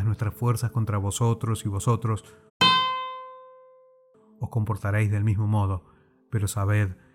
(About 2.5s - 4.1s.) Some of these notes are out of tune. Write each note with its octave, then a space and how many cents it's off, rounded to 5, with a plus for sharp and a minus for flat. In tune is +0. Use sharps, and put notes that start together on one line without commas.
C5 -25